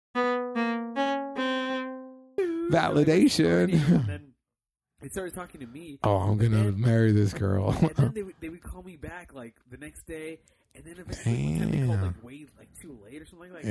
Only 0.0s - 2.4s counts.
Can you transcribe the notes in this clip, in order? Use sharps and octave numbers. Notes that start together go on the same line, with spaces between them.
B3
A#3
C#4
C4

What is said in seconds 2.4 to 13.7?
Validation. And then they started talking to me. Oh, I'm gonna And- marry this girl. and then they would, they would call me back like the next day, and then eventually they called like way like too late or something like that.